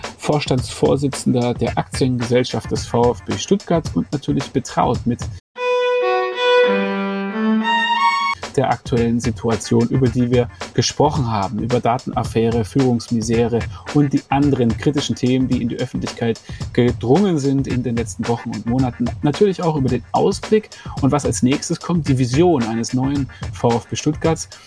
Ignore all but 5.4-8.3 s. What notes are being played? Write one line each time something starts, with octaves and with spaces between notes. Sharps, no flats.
B4
F#4
B4
G3
A3
A#5
C#6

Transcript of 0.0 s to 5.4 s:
Vorstandsvorsitzender der Aktiengesellschaft des VfB Stuttgart und natürlich betraut mit